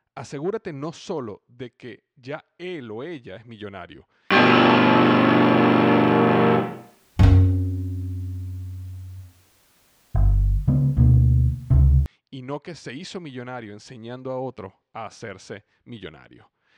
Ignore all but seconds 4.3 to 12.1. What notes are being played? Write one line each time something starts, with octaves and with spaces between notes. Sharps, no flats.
G2 B2
F#2 C4
G1
C#3 G#3 B3
D2 B2 A#3
C#2 C3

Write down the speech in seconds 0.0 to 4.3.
asegúrate no solo de que ya él o ella es millonario,